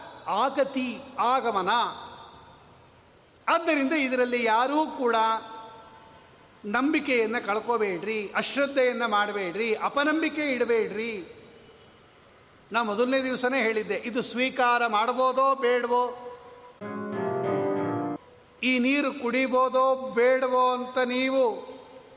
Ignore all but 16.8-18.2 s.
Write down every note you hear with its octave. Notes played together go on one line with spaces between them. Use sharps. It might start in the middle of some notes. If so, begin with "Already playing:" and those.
G#3 C#4 F#4
C3 F3 A#3
D3 G3 B3 D#4
A#2 F3 A#3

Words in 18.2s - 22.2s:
ಈ ನೀರು ಕುಡಿಬೋದೋ ಬೇಡವೋ ಅಂತ ನೀವು